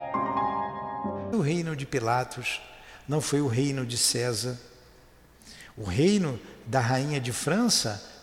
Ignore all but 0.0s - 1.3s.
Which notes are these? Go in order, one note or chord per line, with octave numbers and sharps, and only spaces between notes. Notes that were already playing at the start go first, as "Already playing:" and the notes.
Already playing: C#2 D#5 F5 G5 G#5 A#5
C#2 C3 G3 C6
A#5
G#5 C6
G2 G3 C4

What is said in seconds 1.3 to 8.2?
o reino de Pilatos, não foi o reino de César. O reino da rainha de França